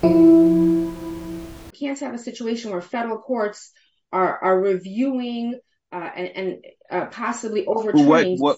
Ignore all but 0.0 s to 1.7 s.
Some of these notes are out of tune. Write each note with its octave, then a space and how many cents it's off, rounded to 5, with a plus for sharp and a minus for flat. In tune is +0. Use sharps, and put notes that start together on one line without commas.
F3 +0 E4 +0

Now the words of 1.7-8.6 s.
We can't have a situation where federal courts are are reviewing uh, and uh, possibly overturning.